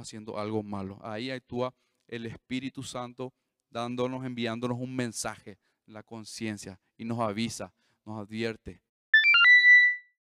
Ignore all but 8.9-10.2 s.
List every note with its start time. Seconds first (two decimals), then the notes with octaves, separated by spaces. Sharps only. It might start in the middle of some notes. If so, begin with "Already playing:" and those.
9.14 A6
9.24 D7
9.34 F6
9.44 B6